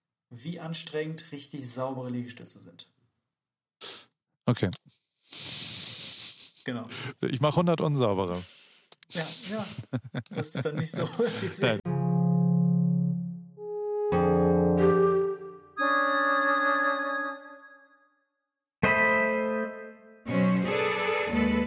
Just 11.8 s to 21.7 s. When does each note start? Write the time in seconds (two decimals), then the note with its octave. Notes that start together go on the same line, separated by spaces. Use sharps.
11.85 C#3 F3
13.59 G#4
14.12 F2 D3
14.79 G4
15.78 C#4 D4 D#6 G#6
18.83 A3 C5 D#5 E5 B5
20.28 B2 F#3 C#4 C5
20.67 G#4 A4 B4 D5
21.31 D#2 G#3 A4 B4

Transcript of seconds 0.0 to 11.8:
wie anstrengend richtig saubere Liegestütze sind. Okay. Genau. Ich mache 100 unsaubere. Ja, ja. Das ist dann nicht so effizient.